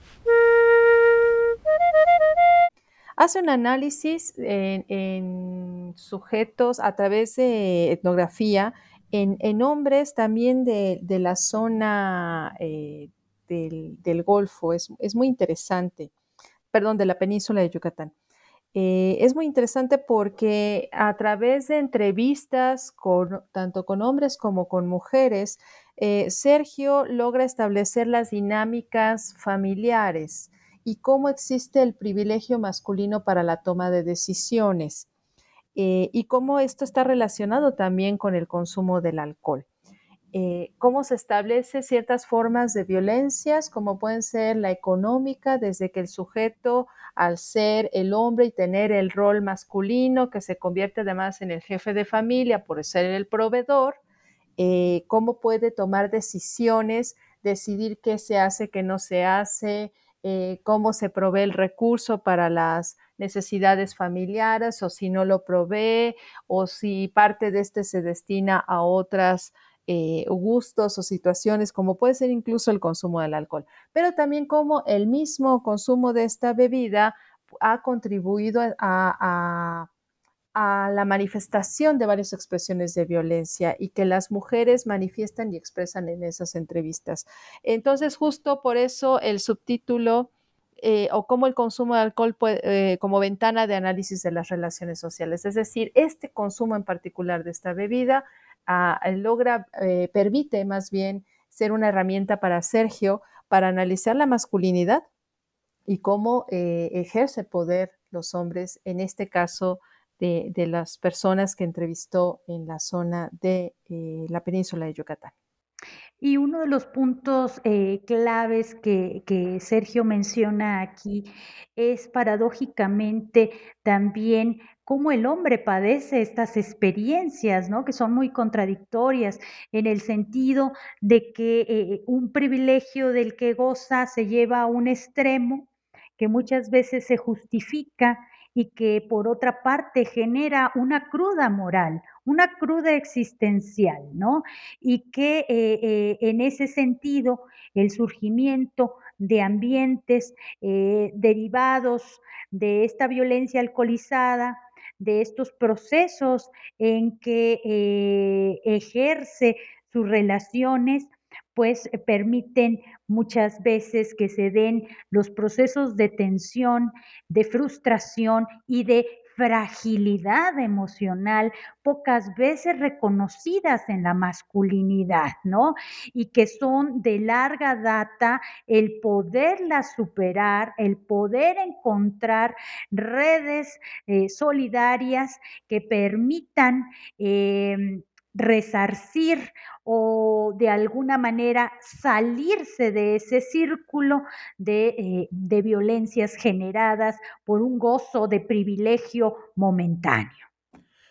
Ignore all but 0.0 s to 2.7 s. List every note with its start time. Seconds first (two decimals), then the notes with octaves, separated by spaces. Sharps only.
0.26 A#4
1.66 D#5
1.79 F5
1.93 D#5
2.06 F5
2.19 D#5
2.36 F5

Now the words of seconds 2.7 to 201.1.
hace un análisis en, sujetos a través de etnografía, en, hombres también de, la zona eh, del, Golfo. Es, es muy interesante perdón, de la península de Yucatán. Eh, es muy interesante porque a través de entrevistas tanto con hombres como con mujeres, eh, Sergio logra establecer las dinámicas familiares y cómo existe el privilegio masculino para la toma de decisiones eh, y cómo esto está relacionado también con el consumo del alcohol. Eh, cómo se establece ciertas formas de violencias, como pueden ser la económica, desde que el sujeto, al ser el hombre y tener el rol masculino, que se convierte además en el jefe de familia por ser el proveedor, eh, cómo puede tomar decisiones, decidir qué se hace, qué no se hace, eh, cómo se provee el recurso para las necesidades familiares o si no lo provee o si parte de este se destina a otras eh, gustos o situaciones, como puede ser incluso el consumo del alcohol, pero también como el mismo consumo de esta bebida ha contribuido a, la manifestación de varias expresiones de violencia y que las mujeres manifiestan y expresan en esas entrevistas. Entonces, justo por eso el subtítulo eh, o cómo el consumo de alcohol eh, como ventana de análisis de las relaciones sociales. Es decir, este consumo en particular de esta bebida logra, eh, permite más bien ser una herramienta para Sergio para analizar la masculinidad y cómo eh, ejerce poder los hombres, en este caso de, las personas que entrevistó en la zona de eh, la península de Yucatán. Y uno de los puntos eh, claves que, que, Sergio menciona aquí es paradójicamente también cómo el hombre padece estas experiencias, ¿no? Que son muy contradictorias en el sentido de que eh, un privilegio del que goza se lleva a un extremo que muchas veces se justifica y que por otra parte genera una cruda moral, una cruda existencial, ¿no? Y que eh, eh, en ese sentido el surgimiento de ambientes eh, derivados de esta violencia alcoholizada, de estos procesos en que ejerce sus relaciones, pues permiten muchas veces que se den los procesos de tensión, de frustración y de fragilidad emocional, pocas veces reconocidas en la masculinidad, ¿no? Y que son de larga data el poderla superar, el poder encontrar redes eh, solidarias que permitan eh, resarcir o de alguna manera salirse de ese círculo de, eh, de, violencias generadas por un gozo de privilegio momentáneo.